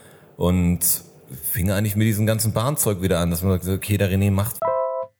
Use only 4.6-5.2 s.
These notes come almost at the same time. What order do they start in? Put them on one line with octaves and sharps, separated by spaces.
E5 B5 C5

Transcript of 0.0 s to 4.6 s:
und fing eigentlich mit diesem ganzen Bahnzeug wieder an, dass man sagt, okay, der René macht